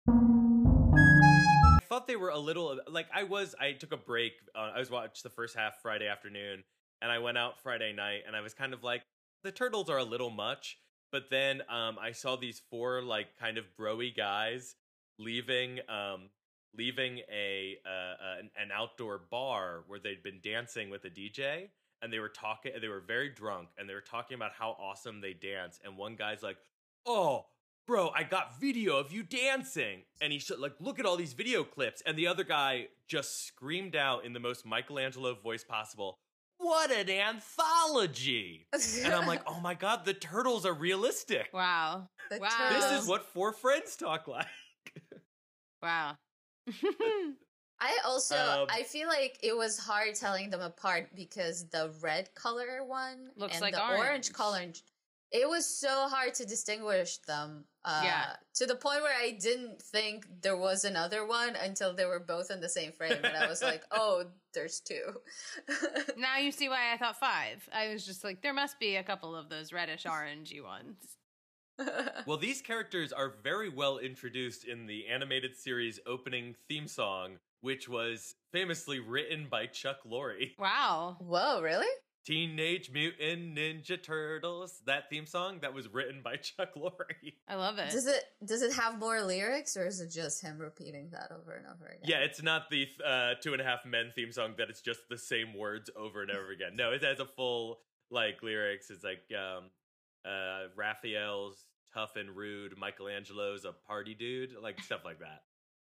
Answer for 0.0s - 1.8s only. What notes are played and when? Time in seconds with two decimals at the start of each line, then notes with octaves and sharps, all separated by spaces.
0.08 A#3 B3
0.64 G1 D#2 C4
0.96 D3 F3 G#6
1.21 G#5
1.63 D#2 E6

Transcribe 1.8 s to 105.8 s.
thought they were a little like I was. I took a break. Uh, I was watched the first half Friday afternoon, and I went out Friday night, and I was kind of like, the turtles are a little much. But then um, I saw these four like kind of broy guys leaving um, leaving a uh, uh, an, an outdoor bar where they'd been dancing with a DJ, and they were talking. They were very drunk, and they were talking about how awesome they dance. And one guy's like, "Oh." Bro, I got video of you dancing. And he should like look at all these video clips. And the other guy just screamed out in the most Michelangelo voice possible, What an anthology! And I'm like, oh my god, the turtles are realistic. Wow, The Wow. This is what four friends talk like. wow. I also Um, I feel like it was hard telling them apart because the red color one Looks and like the orange. orange color it was so hard to distinguish them. Uh, Yeah. To the point where I didn't think there was another one until they were both in the same frame, and I was like, "Oh, there's two. now you see why I thought five. I was just like, there must be a couple of those reddish orangey ones. Well, these characters are very well introduced in the animated series opening theme song, which was famously written by Chuck Lorre. Wow. Whoa, really? Teenage Mutant Ninja Turtles, that theme song that was written by Chuck Lorre. I love it. Does it does it have more lyrics, or is it just him repeating that over and over again? Yeah, it's not the uh, Two and a Half Men theme song that it's just the same words over and over again. No, it has a full like lyrics. It's like um, uh, Raphael's tough and rude, Michelangelo's a party dude, like stuff like that.